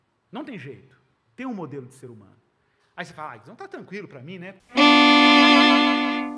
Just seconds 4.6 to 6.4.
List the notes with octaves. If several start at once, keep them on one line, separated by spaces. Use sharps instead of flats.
B3 D4 F4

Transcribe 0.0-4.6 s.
Não tem jeito, tem um modelo de ser humano. Aí você fala, ah, não está tranquilo para mim, né?